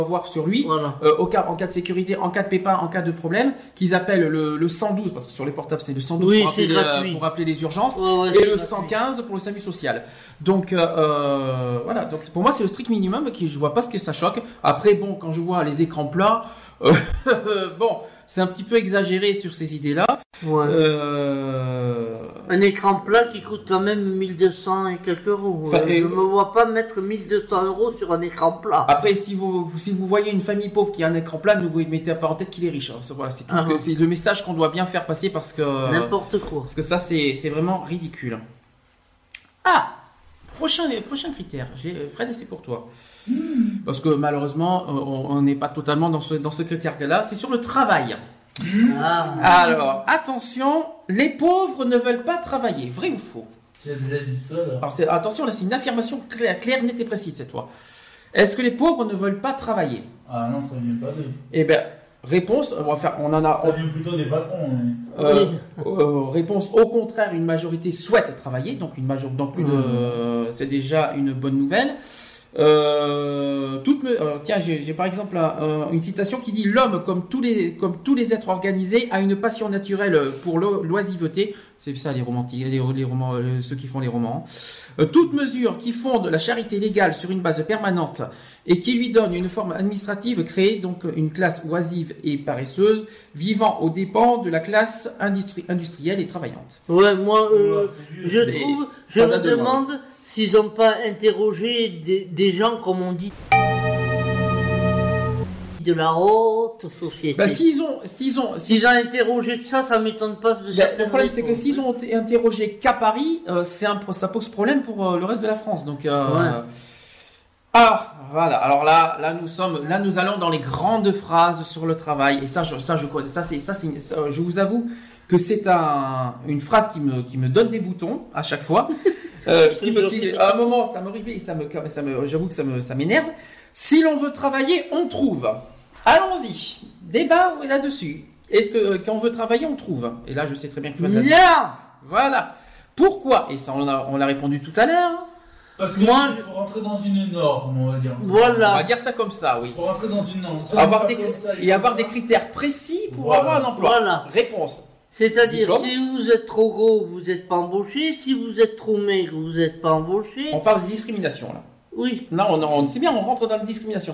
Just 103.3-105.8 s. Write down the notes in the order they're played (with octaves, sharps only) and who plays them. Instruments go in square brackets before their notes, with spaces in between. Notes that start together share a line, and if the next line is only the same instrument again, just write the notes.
[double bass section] F2 F#3 [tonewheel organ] B2 A4 [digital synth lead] D#5 [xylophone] G5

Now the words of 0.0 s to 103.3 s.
avoir sur lui. voilà. euh, au cas, en cas de sécurité, en cas de pépin, en cas de problème, qu'ils appellent le, le 112, parce que sur les portables c'est le 112 Oui, pour, appeler c'est les, gratuit. euh, pour appeler les urgences, Ouais, ouais, et le gratuit. 115 pour le SAMU social. Donc euh, voilà, donc pour moi c'est le strict minimum, qui je vois pas ce que ça choque. Après bon, quand je vois les écrans plats, euh, bon, c'est un petit peu exagéré sur ces idées-là. Ouais. Euh, Un écran plat qui coûte quand même 1200 et quelques euros. Enfin, Euh, et- Je me vois pas mettre 1200 euros sur un écran plat. Après, si vous, vous- si vous voyez une famille pauvre qui a un écran plat, ne vous mettez pas en tête qu'il est riche. hein. Voilà, c'est tout ce Ah que- c'est le message qu'on doit bien faire passer parce que N'importe quoi. parce que ça c'est c'est vraiment ridicule. Ah, prochain prochain critère. J'ai Fred, c'est pour toi. Parce que malheureusement, euh, on on n'est pas totalement dans ce dans ce critère-là. C'est sur le travail. Ah. Alors, attention, les pauvres ne veulent pas travailler. Vrai ou faux? Tu déjà dit. Alors, c'est- attention, là, c'est une affirmation claire, claire, nette et précise cette fois. Est-ce que les pauvres ne veulent pas travailler? Ah non, ça vient pas d'eux. Eh bien, réponse, on va faire, on en a, Ça vient plutôt des patrons. mais- euh, euh, réponse au contraire, une majorité souhaite travailler, donc une majorité, donc plus de, c'est déjà une bonne nouvelle. Euh, toute me- euh, tiens, j'ai j'ai par exemple un- une citation qui dit l'homme, comme tous les comme tous les êtres organisés, a une passion naturelle pour l'o- l'oisiveté. C'est ça les romantiques, les, les romans, euh, ceux qui font les romans. Euh, toute mesure qui fonde la charité légale sur une base permanente et qui lui donne une forme administrative crée donc une classe oisive et paresseuse, vivant aux dépens de la classe industri- industrielle et travaillante. Ouais, moi, euh, Ouais, je trouve, je me demande s'ils n'ont pas interrogé des, des gens, comme on dit,